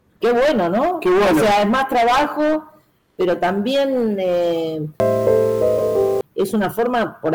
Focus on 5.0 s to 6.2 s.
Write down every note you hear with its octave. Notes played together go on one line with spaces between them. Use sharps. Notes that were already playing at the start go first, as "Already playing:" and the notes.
Already playing: A2 G3 C5 D#5 E5
A4 C5
B4 D#5
A4 C5
G4 B4